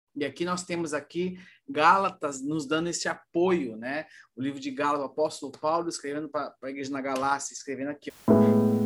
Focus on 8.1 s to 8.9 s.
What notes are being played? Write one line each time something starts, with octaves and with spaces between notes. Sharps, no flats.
A2 G#3 B3 E5